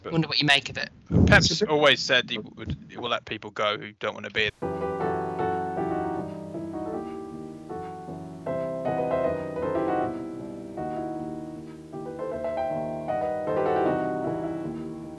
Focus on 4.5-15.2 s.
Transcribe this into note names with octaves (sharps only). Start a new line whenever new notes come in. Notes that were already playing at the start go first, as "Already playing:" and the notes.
F#2 E3 G4 B4
G4 B4
F#2 E3 F#4 A4
F#2 E3 F#4 A4
F#2 E3 E4 G4
D#4 F#4
D#4
G2 E3
G2 E3 E4
D#4 F#4
A4
D#2 D#3 E4 G4
D#2 D#3
F#2 E3 F#4 A4
F#2 E3
C2 C3 E3 C5 E5
C2 C3 E3 D#5 F#5
B4 D#5
C5 E5
F#2 D#3 B4 D#5
B4
F#2 D#3 A4 C5
E4 G4
D#4 F#4
C2 B2 E4
C2 B2
D#2 D#3 D#4 F#4
E4
D#2 D#3
D#2 D#3
D#2 D#3 E4 G4
G4 B4
A4 C5
D#2 D#3 C5 E5
C5 E5
E5 G5
D#2 D#3
G2 D#3 D#5 F#5
B4 D#5
G2 D#3 A4 C5
G4 B4
F#4 A4
E4 G4
C2 C3 E3 D#4 F#4
C2 C3 E3 E4
E4
D#2 D#3
D#3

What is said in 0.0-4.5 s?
Wonder what you make of it. Pep's always said he would he will let people go who don't want to be